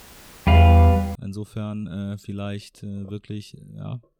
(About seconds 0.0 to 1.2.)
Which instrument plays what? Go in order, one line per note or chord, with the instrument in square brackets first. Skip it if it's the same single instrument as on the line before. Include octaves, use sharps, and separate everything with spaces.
[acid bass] E2 [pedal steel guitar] G3 B4 F5